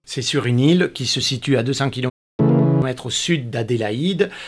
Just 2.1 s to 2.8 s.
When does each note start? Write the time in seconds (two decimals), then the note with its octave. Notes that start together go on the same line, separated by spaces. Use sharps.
2.39 C#3 E3 A3
2.49 A#3
2.59 A3